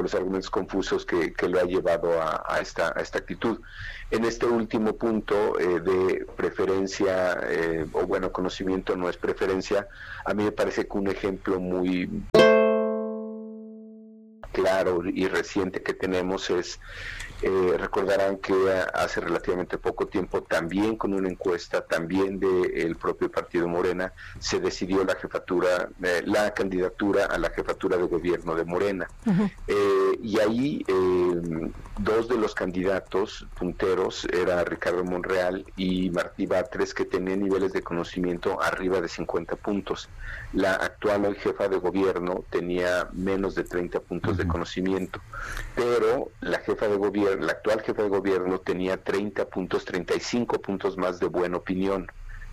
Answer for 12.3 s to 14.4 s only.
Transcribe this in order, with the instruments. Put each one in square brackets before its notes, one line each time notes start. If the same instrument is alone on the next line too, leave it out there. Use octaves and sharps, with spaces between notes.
[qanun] A3 C5